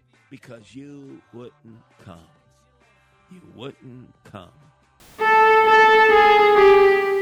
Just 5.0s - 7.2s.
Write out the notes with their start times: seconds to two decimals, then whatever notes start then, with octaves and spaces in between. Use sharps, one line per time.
5.21 A4
5.66 A4
6.11 G#4
6.56 G4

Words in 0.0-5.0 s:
because you wouldn't come. You wouldn't come.